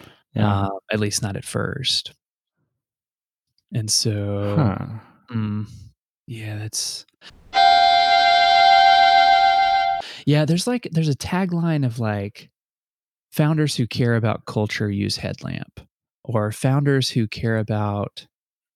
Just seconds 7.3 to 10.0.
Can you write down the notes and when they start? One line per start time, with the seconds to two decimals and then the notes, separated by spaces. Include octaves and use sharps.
7.54 F5 G5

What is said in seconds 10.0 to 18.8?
yeah. There's like there's a tagline of like founders who care about culture use headlamp, or founders who care about